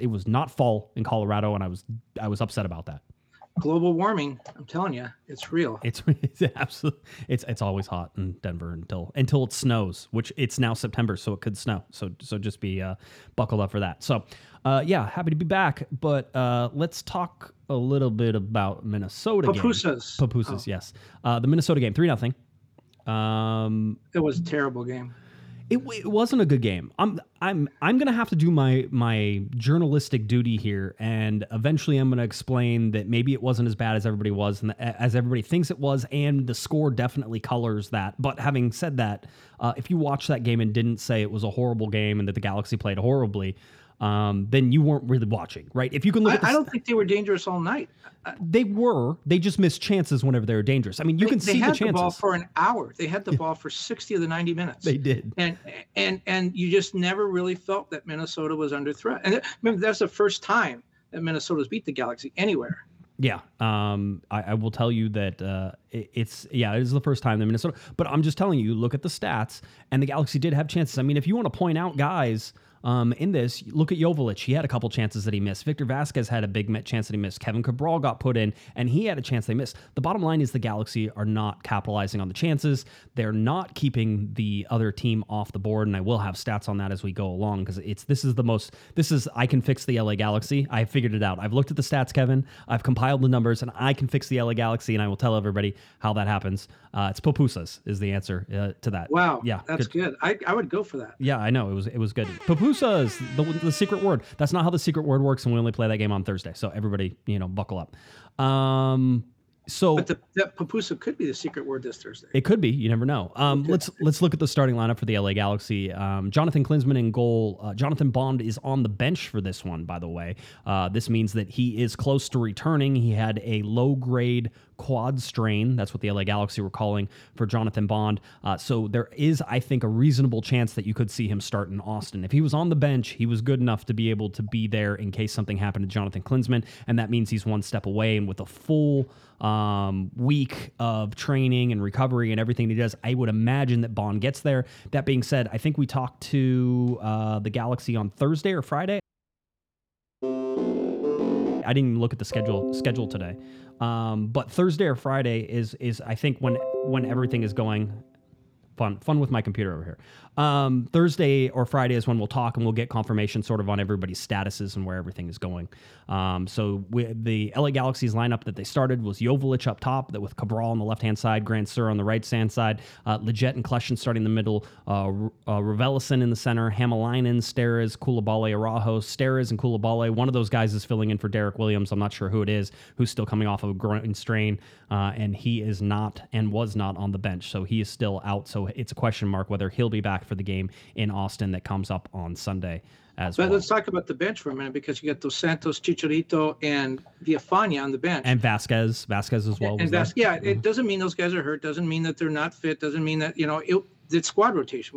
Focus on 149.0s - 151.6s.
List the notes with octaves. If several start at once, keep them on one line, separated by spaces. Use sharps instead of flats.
C3
B1
F1
D3
F#1
C2